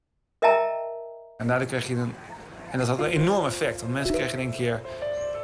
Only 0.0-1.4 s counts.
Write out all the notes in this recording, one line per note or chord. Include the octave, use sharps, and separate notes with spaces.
A#4 D#5 E5 G5 A5 A#5